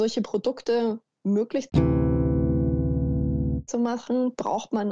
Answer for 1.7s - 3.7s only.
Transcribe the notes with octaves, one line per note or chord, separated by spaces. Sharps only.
A1 D2 C3 E3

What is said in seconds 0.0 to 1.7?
solche Produkte möglich